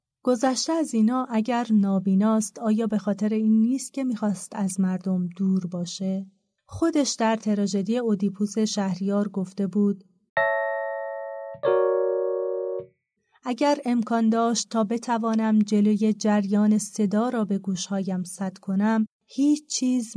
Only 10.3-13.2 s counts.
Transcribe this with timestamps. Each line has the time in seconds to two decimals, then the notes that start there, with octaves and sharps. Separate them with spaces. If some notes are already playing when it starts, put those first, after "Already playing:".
10.37 C#5 E5 A5 A#6
11.63 F#4 A#4 C#5 D5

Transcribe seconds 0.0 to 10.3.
گذشته از اینا اگر نابیناست آیا به خاطر این نیست که می‌خواست از مردم دور باشه؟ خودش در تراژدی اودیپوس شهریار گفته بود